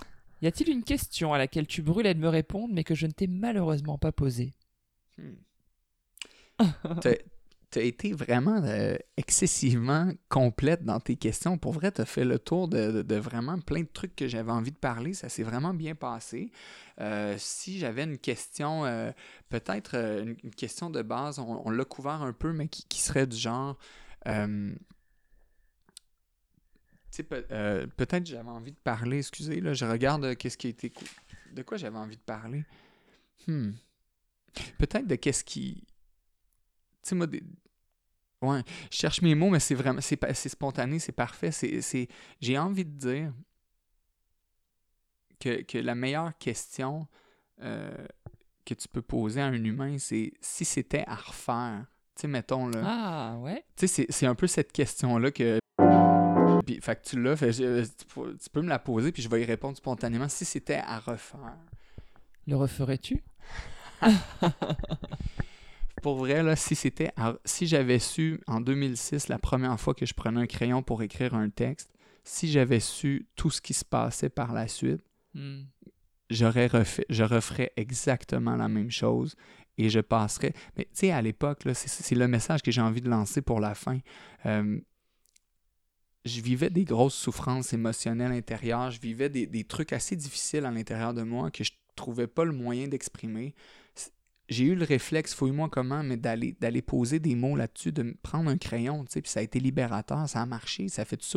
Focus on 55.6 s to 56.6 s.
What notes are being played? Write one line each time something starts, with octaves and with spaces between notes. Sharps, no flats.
G2 F3 B3 D4 F4
F3 C4 D#4 G#4 B4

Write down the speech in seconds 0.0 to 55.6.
Y a-t-il une question à laquelle tu brûlais de me répondre mais que je ne t'ai malheureusement pas posée? T'as as été vraiment euh, excessivement complète dans tes questions. Pour vrai, tu as fait le tour de, vraiment plein de trucs que j'avais envie de parler. Ça s'est vraiment bien passé. Euh, si j'avais une question, euh, peut-être une, question de base, on, l'a couvert un peu, mais qui, serait du genre. tu peut-être j'avais envie de parler, excusez, là, je regarde qu'est-ce qui a été... De quoi j'avais envie de parler? Hmm. Peut-être de qu'est-ce qui... Tu sais, moi, des- ouais, je cherche mes mots, mais c'est vraiment... C'est c'est spontané, c'est parfait. C'est, c'est- J'ai envie de dire que, que la meilleure question euh, que tu peux poser à un humain, c'est si c'était à refaire. Tu sais, mettons, là... Ah ouais Tu sais, c'est- c'est un peu cette question-là que.